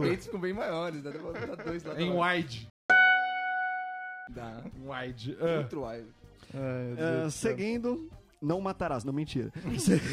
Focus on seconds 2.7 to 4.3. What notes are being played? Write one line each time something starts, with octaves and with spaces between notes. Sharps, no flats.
F#5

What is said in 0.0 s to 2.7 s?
Os peitos ficam bem maiores, dá pra botar dois lá. Em wide.